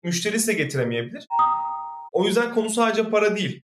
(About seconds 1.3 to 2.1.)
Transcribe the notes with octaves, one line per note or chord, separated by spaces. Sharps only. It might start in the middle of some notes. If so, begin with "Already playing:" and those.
Already playing: G5 A#5
D#6